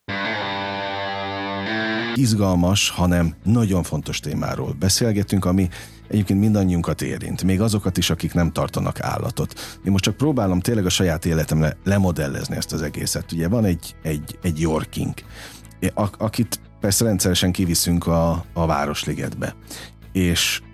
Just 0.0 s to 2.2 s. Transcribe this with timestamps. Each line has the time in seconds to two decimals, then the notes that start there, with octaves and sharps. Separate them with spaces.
0.09 G2
0.24 A2
0.33 G#2
0.40 G2
1.66 A2
1.98 A#2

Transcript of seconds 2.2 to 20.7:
izgalmas, hanem nagyon fontos témáról beszélgetünk, ami egyébként mindannyiunkat érint, még azokat is, akik nem tartanak állatot. Én most csak próbálom tényleg a saját életemre lemodellezni ezt az egészet. Ugye van egy, egy, egy Yorking, akit persze rendszeresen kiviszünk a, a Városligetbe, és